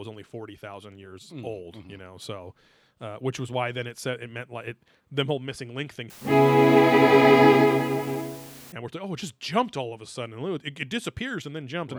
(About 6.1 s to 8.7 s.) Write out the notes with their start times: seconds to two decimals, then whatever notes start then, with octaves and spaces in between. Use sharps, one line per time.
6.26 C#3 B3 E4 G#4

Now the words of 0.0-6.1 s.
was only 40,000 years old, you know, so. Uh, which was why then it said it meant like it the whole missing link thing.